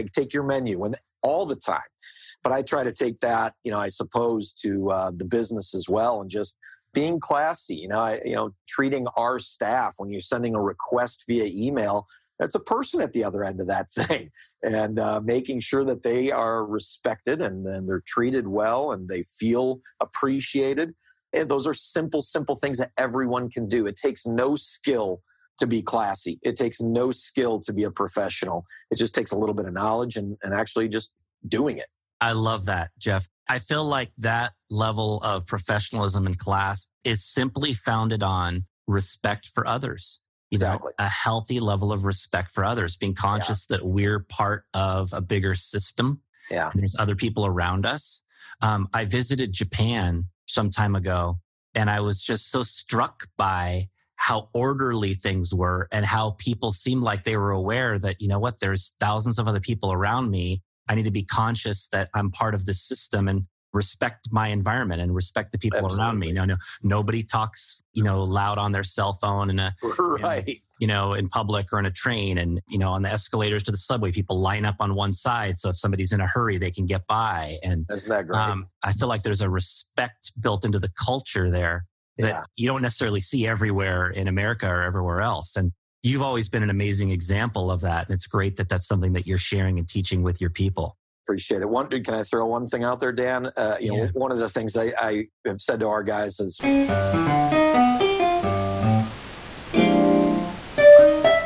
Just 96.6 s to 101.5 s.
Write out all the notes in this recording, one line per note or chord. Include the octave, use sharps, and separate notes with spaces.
C#4
G2
E3
D3
D#4
B3
G4
F4
G2
A2
F3 G#3 A#3 D4 E4 G4 F5 D6
D5
D#4
E5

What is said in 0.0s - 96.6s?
take your menu when all the time. But i try to take that you know i suppose to uh, the business as well and just being classy, you know, I, you know, treating our staff when you're sending a request via email, that's a person at the other end of that thing, and uh, making sure that they are respected and, and they're treated well and they feel appreciated. And those are simple, simple things that everyone can do. It takes no skill to be classy. It takes no skill to be a professional. It just takes a little bit of knowledge and, and actually just doing it. I love that, Jeff. I feel like that level of professionalism in class is simply founded on respect for others. You exactly. know, a healthy level of respect for others, being conscious yeah. that we're part of a bigger system. Yeah. there's other people around us. Um, I visited Japan some time ago and I was just so struck by how orderly things were and how people seemed like they were aware that, you know what, there's thousands of other people around me I need to be conscious that I'm part of this system and respect my environment and respect the people Absolutely. around me. Know, no, nobody talks, you know, loud on their cell phone in a, right. In, you know, in public or in a train and, you know, on the escalators to the subway, people line up on one side. So if somebody's in a hurry, they can get by. And Isn't that great? Um, I feel like there's a respect built into the culture there that yeah. you don't necessarily see everywhere in America or everywhere else. And you've always been an amazing example of that. And it's great that that's something that you're sharing and teaching with your people. Appreciate it. One, can I throw one thing out there, Dan? Uh, you know, one of the things I, I have said to our guys as